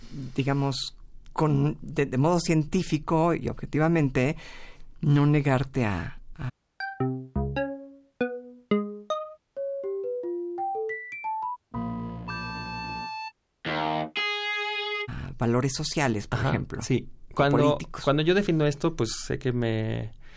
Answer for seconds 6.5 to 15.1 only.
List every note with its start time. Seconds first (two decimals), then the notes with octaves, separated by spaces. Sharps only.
6.80 G5
7.00 C3
7.36 C#2
7.56 C#4
8.21 B3
8.71 G#3
9.10 D#5
9.57 C#5
9.84 G4
10.04 B4
10.23 F4
10.58 G5
10.75 A4
10.89 B6
11.12 D7
11.24 A5
11.42 B5
11.74 B1 A#2 F3 A#3 B5
12.28 A5 B5 D6 G6
13.66 D#2
14.17 G#4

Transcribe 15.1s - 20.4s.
valores sociales, por ejemplo. Sí, cuando, cuando yo defiendo esto, pues sé que me